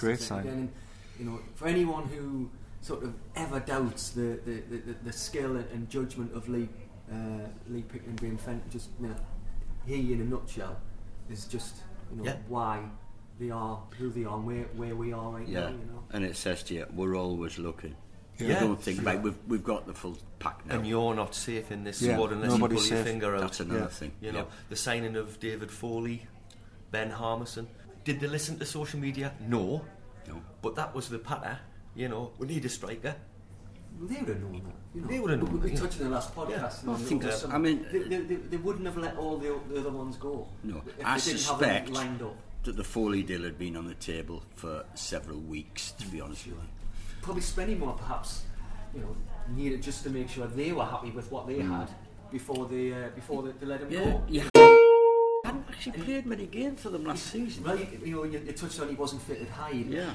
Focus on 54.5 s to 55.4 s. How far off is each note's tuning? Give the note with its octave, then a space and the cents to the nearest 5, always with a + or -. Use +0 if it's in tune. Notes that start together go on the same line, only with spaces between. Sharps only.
A#4 -15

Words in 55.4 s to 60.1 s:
hadn't actually played many games for them last season. well you, you know you, you touched on he wasn't fit at Hyde Yeah.